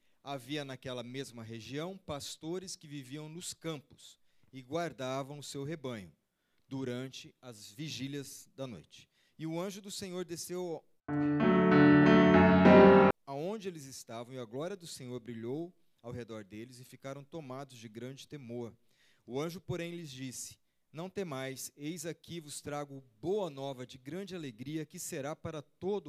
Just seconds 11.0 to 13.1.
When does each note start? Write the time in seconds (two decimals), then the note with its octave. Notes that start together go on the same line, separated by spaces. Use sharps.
11.08 D3
11.40 F#3 A3
11.71 D3
12.03 F#3 A3
12.34 F#2
12.65 D#3 G3 C4 D#4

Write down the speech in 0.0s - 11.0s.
Havia naquela mesma região pastores que viviam nos campos e guardavam o seu rebanho durante as vigílias da noite. E o anjo do Senhor desceu